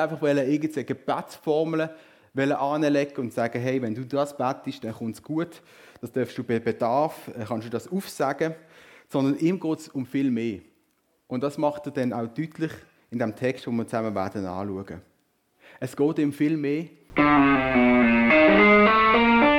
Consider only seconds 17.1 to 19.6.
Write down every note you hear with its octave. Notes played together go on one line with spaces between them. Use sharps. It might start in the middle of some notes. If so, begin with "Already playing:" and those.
D3
C#3
C3
B2
A#2
D#3
G3
G#3
A3
A#3
D4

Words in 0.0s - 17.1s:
einfach irgendeine Gebetsformel anlegen und sagen, hey, wenn du das betest, dann kommt es gut. Das darfst du bei Bedarf, äh, kannst du das aufsagen. Sondern ihm geht es um viel mehr. Und das macht er dann auch deutlich in dem Text, den wir zusammen werden anschauen. Es geht ihm viel mehr